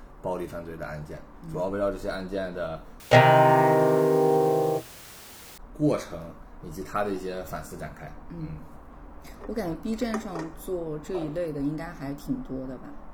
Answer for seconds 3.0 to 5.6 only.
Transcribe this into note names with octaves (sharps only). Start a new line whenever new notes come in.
C3 D#3 E3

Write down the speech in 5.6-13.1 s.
过程以及他的一些反思展开。嗯，我感觉 B 站上做这一类的应该还挺多的吧？